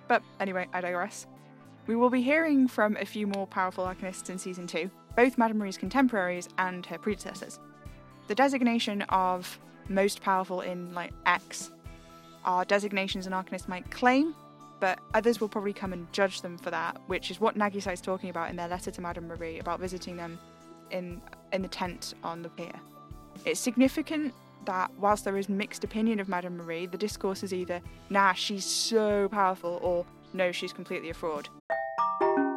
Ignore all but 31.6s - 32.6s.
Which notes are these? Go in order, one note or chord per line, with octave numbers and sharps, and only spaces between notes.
E5 G5
A#5 D6
F4 G4 D#5 G5 A#5
C#4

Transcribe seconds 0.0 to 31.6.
But anyway, I digress. We will be hearing from a few more powerful arcanists in season two, both Madame Marie's contemporaries and her predecessors. The designation of most powerful in like X are designations an arcanist might claim, but others will probably come and judge them for that, which is what Nagisa is talking about in their letter to Madame Marie about visiting them in in the tent on the pier. It's significant that whilst there is mixed opinion of Madame Marie, the discourse is either nah, she's so powerful, or no, she's completely a fraud.